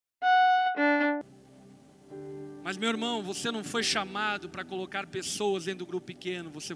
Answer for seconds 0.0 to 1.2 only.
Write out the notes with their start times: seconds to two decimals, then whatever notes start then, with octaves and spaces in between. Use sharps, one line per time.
0.23 F#5
0.77 D4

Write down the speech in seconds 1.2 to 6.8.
Mas meu irmão, você não foi chamado para colocar pessoas dentro do grupo pequeno, você